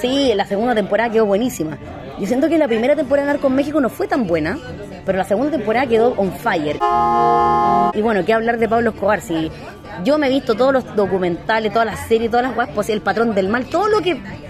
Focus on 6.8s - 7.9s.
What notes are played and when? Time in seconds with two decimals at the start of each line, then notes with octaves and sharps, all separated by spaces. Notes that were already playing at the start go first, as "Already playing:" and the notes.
Already playing: F4 G#4
6.89 D#2
7.12 D#3 A#3
7.37 D#2
7.61 D#3 G3 A#3